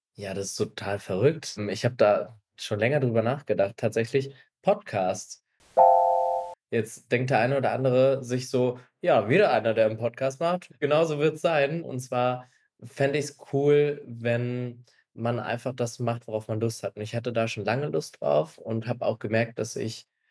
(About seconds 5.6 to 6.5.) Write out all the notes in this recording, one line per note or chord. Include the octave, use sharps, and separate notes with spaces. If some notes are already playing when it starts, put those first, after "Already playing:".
C5 E5 F5 G5 A5